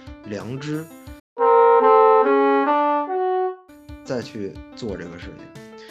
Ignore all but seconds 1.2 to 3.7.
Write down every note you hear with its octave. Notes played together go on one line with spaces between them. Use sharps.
C4 A#4
C4 A4
C#4 G#4
D4
F#4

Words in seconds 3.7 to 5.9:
再去做这个事情。